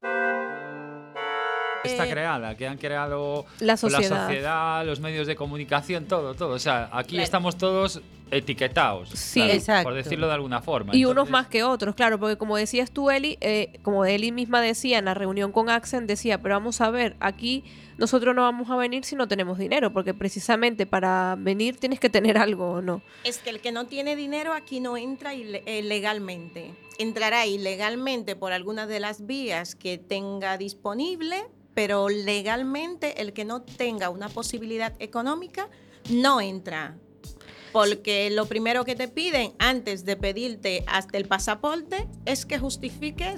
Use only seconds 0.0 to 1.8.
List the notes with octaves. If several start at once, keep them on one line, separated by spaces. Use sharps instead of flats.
A#3 G4 B4 C5
D3
A4 A#4 C#5 F5 F#5 B5